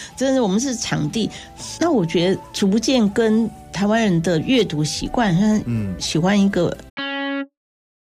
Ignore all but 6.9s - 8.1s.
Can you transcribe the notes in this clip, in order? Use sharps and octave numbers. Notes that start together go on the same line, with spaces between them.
C#4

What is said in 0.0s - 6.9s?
真的我们是场地。那我觉得逐渐跟台湾人的阅读习惯，他嗯，喜欢一个